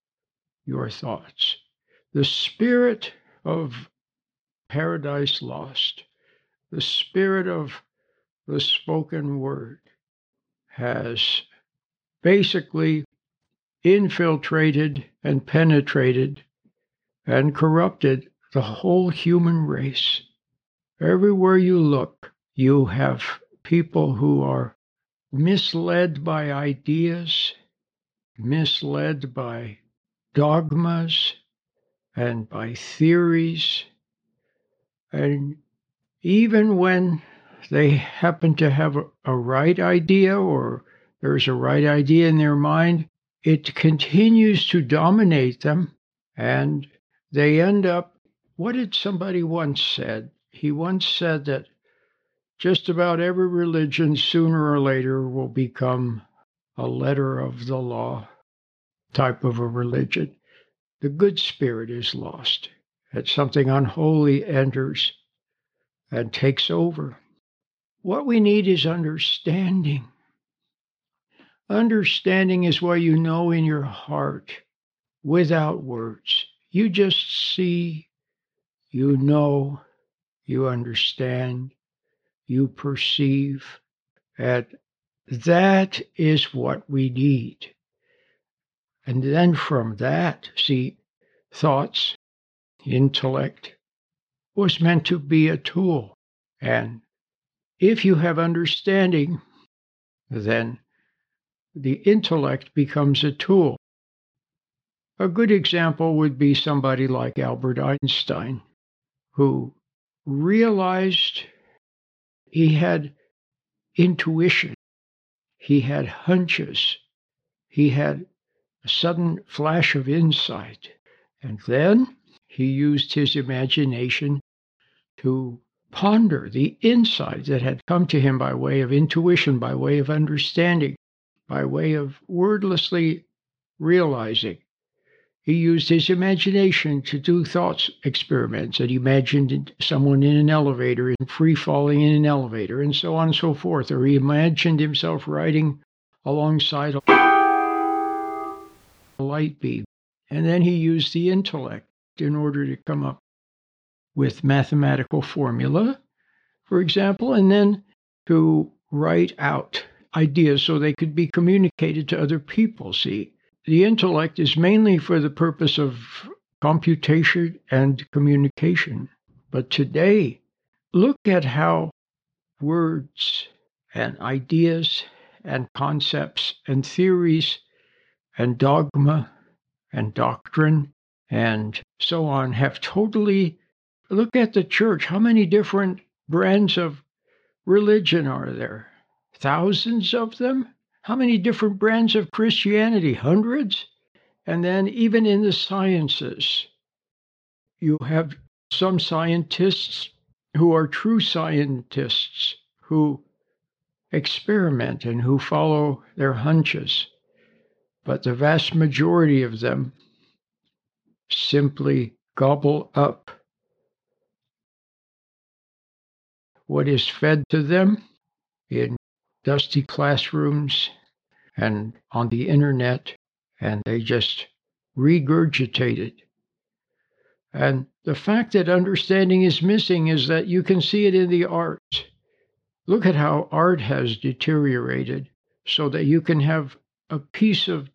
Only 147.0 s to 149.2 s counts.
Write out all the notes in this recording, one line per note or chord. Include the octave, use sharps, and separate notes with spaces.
E4 G4 G#4 F#5 G5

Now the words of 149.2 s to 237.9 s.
light beam. And then he used the intellect in order to come up with mathematical formula, for example, and then to write out ideas so they could be communicated to other people. See, the intellect is mainly for the purpose of computation and communication. But today, look at how words and ideas and concepts and theories and dogma and doctrine and so on have totally look at the church how many different brands of religion are there? Thousands of them? How many different brands of christianity? Hundreds and then, even in the sciences, you have some scientists who are true scientists who experiment and who follow their hunches. But the vast majority of them simply gobble up what is fed to them in dusty classrooms and on the internet, and they just regurgitate it. And the fact that understanding is missing is that you can see it in the arts. Look at how art has deteriorated so that you can have a piece of